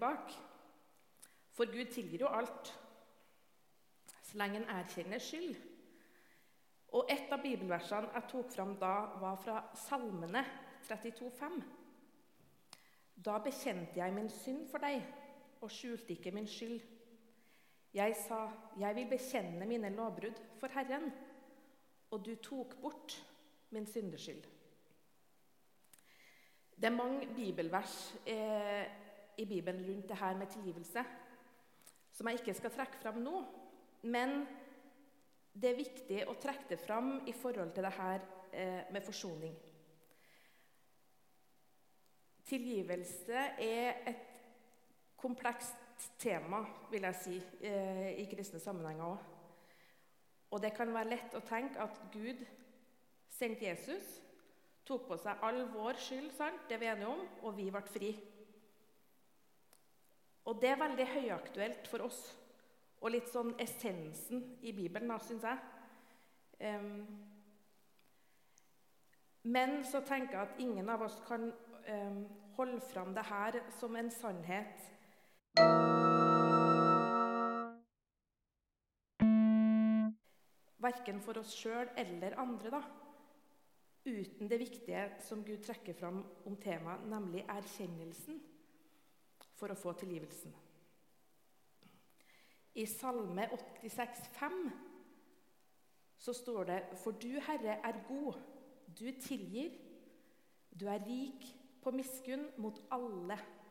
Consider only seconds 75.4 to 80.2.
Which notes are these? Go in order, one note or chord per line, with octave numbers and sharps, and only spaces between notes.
E3 F#3 A#3 E5 A#5 E6
A3